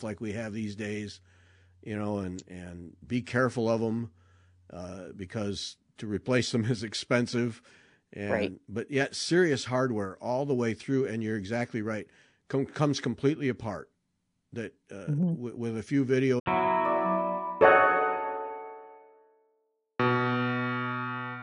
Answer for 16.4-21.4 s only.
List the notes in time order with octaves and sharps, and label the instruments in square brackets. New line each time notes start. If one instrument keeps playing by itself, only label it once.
[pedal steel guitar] F#3 E4 [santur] B3
[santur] D5 E5 B5
[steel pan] A4 C#5 D#5 F#5
[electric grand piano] B2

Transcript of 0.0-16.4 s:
like we have these days. You know, and and be careful of them uh, because to replace them is expensive. And, Right. But yet, serious hardware all the way through, and you're exactly right. Com- comes completely apart. That uh, Mhm. w- with a few video